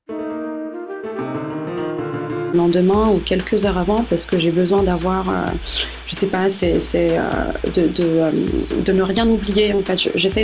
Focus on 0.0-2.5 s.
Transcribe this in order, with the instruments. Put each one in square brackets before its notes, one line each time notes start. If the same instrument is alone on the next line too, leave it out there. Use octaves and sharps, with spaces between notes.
[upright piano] A3 [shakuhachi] D#4
[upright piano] A3
A#3
[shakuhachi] F4
G4
[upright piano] A3 [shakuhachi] A4
[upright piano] C3 [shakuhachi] G4
[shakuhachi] D#4
[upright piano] D3
D#3
[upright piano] F3 [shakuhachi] F4
[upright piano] D#3
D3
D3
[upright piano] D3 [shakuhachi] F4